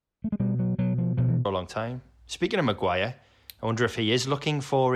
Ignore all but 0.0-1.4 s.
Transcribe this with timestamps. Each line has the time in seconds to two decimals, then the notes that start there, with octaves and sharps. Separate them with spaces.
0.24 A3
0.32 G#3
0.40 B2 G3
0.59 F#3
0.79 B2 F#3
0.98 F3
1.17 B2 F3
1.28 E3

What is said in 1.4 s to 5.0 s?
a long time. Speaking of Maguire, I wonder if he is looking for